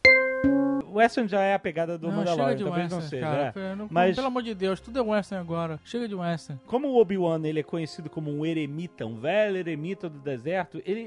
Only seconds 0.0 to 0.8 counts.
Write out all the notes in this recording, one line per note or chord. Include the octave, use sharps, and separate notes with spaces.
C5 C7
C#4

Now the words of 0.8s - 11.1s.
O western já é a pegada do Não, chega Mandalorian, de talvez western, não seja. cara. é. Não- Mas- Pelo amor de Deus, tudo é western agora. Chega de western. Como o Obi-Wan ele é conhecido como um eremita, um velho eremita do deserto, ele,